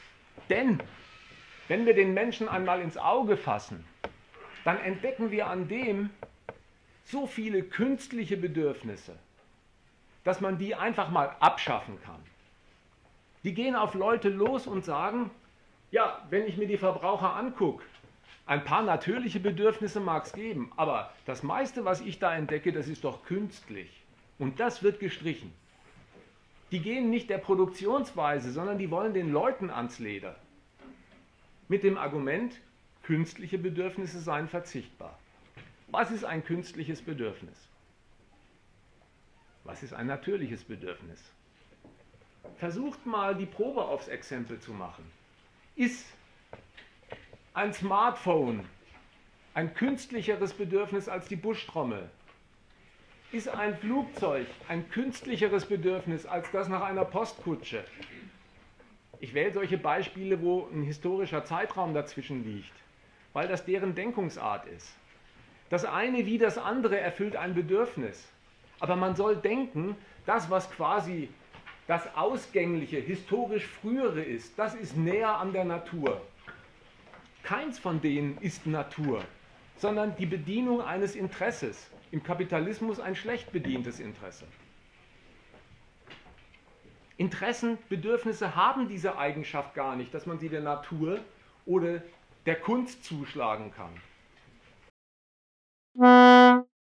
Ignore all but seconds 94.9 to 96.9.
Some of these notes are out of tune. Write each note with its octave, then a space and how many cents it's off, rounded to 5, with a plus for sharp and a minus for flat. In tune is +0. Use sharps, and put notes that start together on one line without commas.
B3 +10